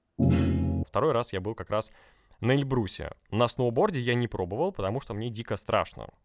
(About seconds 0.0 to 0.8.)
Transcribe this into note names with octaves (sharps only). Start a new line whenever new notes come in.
F1 D#2 C#3 F3